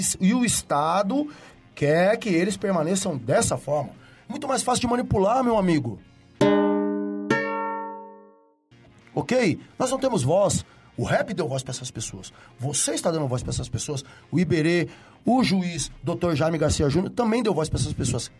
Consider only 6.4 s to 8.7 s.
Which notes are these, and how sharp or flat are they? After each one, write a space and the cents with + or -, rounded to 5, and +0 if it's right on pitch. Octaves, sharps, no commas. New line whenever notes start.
G#3 -30 D4 +25
A#4 -45 C#5 +0